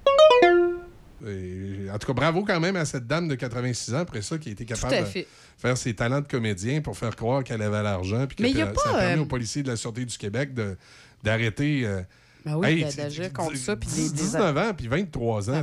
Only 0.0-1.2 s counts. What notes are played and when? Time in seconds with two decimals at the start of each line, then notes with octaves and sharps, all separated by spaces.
0.07 C#5
0.18 D#5
0.30 B4
0.42 F4